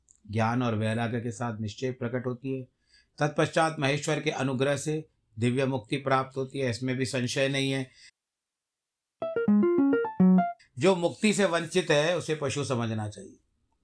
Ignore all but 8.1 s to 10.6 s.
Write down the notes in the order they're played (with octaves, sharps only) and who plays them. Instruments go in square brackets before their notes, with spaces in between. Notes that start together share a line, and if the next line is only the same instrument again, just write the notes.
[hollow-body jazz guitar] E5
A#4
G#3
F4
C#4
A#4
A5
F#3
F5